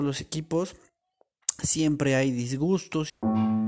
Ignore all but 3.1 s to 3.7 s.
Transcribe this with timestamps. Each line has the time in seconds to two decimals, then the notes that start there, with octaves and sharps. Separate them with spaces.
3.23 A2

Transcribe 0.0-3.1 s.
los equipos. Siempre hay disgustos,